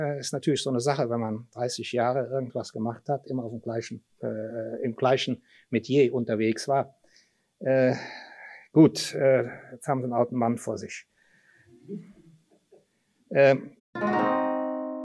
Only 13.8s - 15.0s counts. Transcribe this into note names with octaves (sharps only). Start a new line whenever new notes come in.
F4
G#3
F#4
D#4
C4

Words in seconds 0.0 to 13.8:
Äh, ist natürlich so eine Sache, wenn man 30 Jahre irgendwas gemacht hat, immer auf dem gleichen, äh, im gleichen Metier unterwegs war. Äh, gut, äh, jetzt haben Sie einen alten Mann vor sich. Äh,